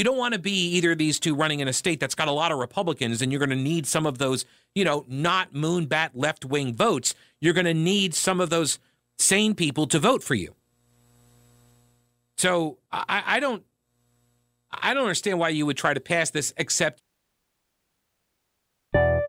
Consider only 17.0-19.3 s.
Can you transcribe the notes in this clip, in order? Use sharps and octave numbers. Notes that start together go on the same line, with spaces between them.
E2 B2 D5